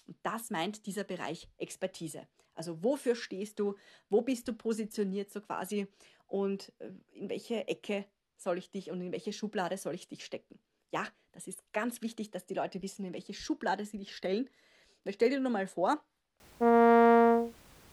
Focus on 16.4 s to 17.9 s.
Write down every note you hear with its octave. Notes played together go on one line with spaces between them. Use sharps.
A#3